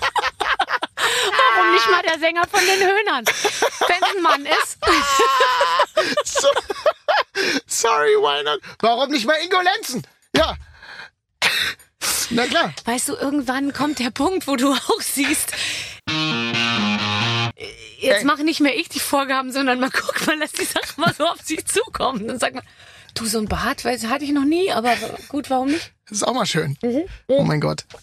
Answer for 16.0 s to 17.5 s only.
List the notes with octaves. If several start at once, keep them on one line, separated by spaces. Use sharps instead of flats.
D#3
A#2
A#2
G#2
G#2
A#2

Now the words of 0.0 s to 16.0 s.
Warum nicht mal der Sänger von den Höhnern? Wenn es ein Mann ist. So, sorry, why not? Warum nicht mal Ingo Lenzen? Ja. Na klar. Weißt du, irgendwann kommt der Punkt, wo du auch siehst,